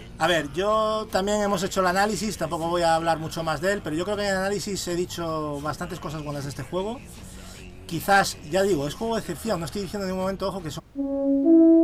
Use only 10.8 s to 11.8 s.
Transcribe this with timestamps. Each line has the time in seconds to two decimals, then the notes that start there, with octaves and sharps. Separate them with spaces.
10.97 C#4
11.45 E4